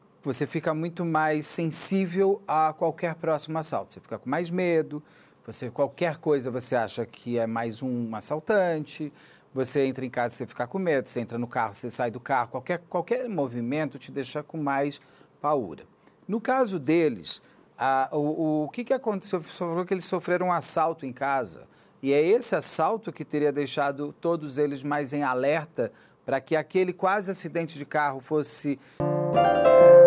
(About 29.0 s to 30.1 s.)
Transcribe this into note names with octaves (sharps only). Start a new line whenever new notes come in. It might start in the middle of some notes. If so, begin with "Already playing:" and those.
Already playing: D3 F3 D5
E2 D5 F5
G5
F5
C5 E5
D3 F3